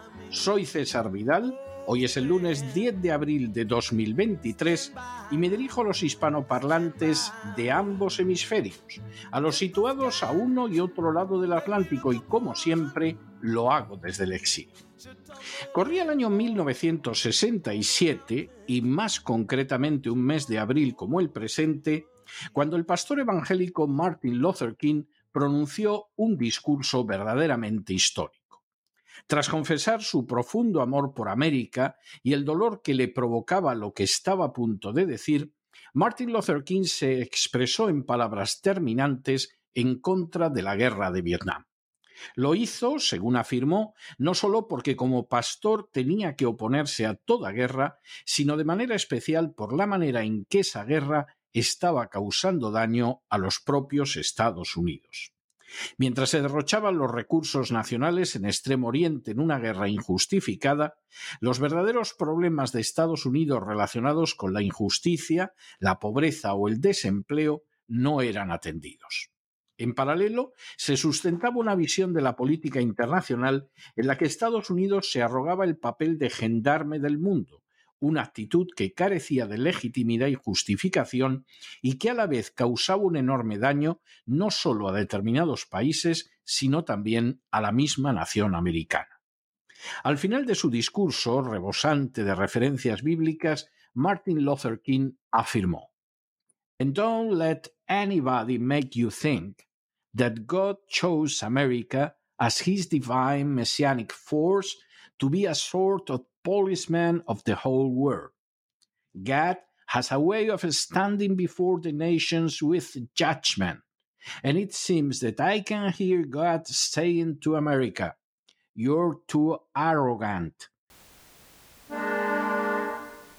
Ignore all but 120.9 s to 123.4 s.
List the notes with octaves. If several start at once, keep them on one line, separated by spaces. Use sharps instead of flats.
G#3 A#3 D4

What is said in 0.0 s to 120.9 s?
Soy César Vidal, hoy es el lunes 10 de abril de 2023 y me dirijo a los hispanoparlantes de ambos hemisferios, a los situados a uno y otro lado del Atlántico y como siempre lo hago desde el exilio. Corría el año 1967 y más concretamente un mes de abril como el presente, cuando el pastor evangélico Martin Luther King pronunció un discurso verdaderamente histórico. Tras confesar su profundo amor por América y el dolor que le provocaba lo que estaba a punto de decir, Martin Luther King se expresó en palabras terminantes en contra de la guerra de Vietnam. Lo hizo, según afirmó, no solo porque como pastor tenía que oponerse a toda guerra, sino de manera especial por la manera en que esa guerra estaba causando daño a los propios Estados Unidos. Mientras se derrochaban los recursos nacionales en Extremo Oriente en una guerra injustificada, los verdaderos problemas de Estados Unidos relacionados con la injusticia, la pobreza o el desempleo no eran atendidos. En paralelo, se sustentaba una visión de la política internacional en la que Estados Unidos se arrogaba el papel de gendarme del mundo, una actitud que carecía de legitimidad y justificación y que a la vez causaba un enorme daño no solo a determinados países, sino también a la misma nación americana. Al final de su discurso, rebosante de referencias bíblicas, Martin Luther King afirmó And don't let anybody make you think that God chose America as his divine messianic force to be a sort of policeman of the whole world. God has a way of standing before the nations with judgment, and it seems that I can hear God saying to America, You're too arrogant,